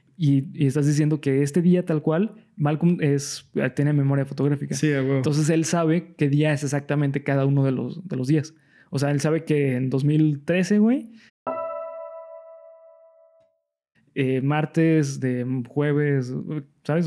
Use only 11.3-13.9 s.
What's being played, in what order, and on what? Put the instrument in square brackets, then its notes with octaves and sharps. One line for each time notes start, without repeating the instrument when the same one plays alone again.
[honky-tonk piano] D5 E5 B5 E6